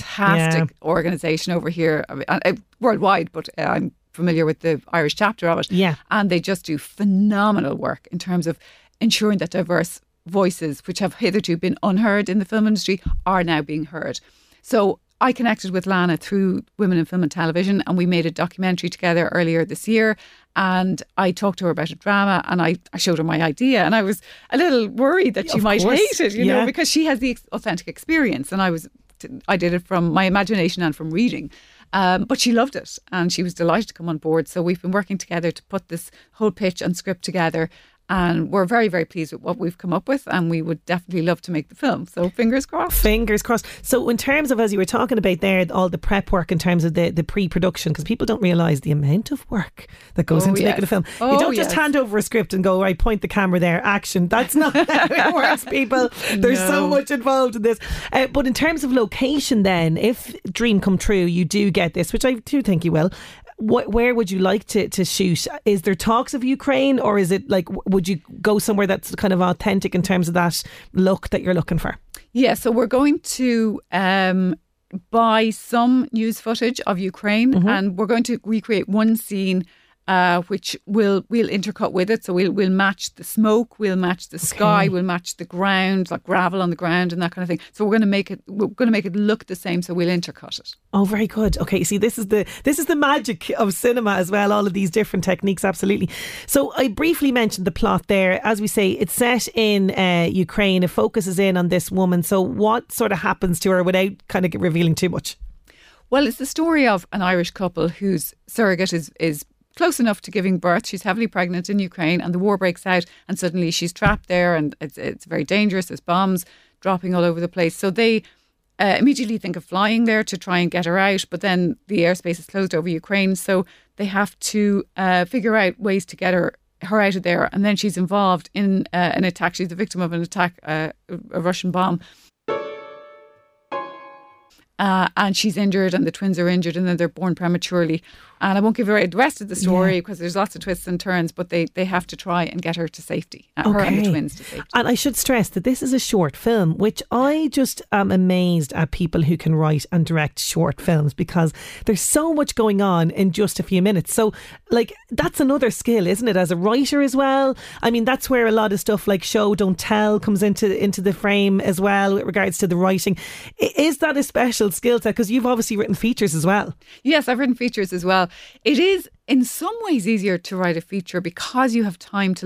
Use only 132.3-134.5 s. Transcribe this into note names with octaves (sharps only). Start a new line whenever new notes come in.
A4 C#5 D5
C#5 G#5 C6